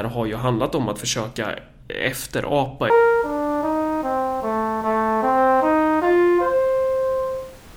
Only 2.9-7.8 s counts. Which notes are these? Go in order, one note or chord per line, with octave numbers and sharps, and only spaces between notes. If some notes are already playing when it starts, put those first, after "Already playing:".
Already playing: A#4
D4
D#4
C4
A3
A3
C4
D#4
F4
C5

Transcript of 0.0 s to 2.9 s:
har ju handlat om att försöka efterapa